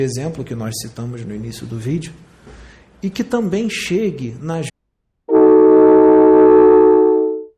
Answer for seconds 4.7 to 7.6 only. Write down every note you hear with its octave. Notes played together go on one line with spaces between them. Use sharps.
D#4 F#4 A4